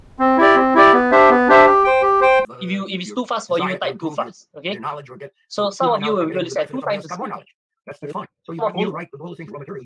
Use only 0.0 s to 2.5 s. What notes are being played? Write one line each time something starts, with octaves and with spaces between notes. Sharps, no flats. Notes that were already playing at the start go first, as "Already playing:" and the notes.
C4
E4 G4 D5
C4
E4 G4 D5
B3
D4 G4 C5 E5
B3
D4 G4 C5 E5
G4
C5 G5
G4
C5 G5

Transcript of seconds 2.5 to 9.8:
If you if it's too fast for you, type too fast. Okay. knowledge or get So some of you will knowledge be able and to the listen two times the more knowledge. That's, that's Okay. fine. So you, you you. write the whole thing raw material.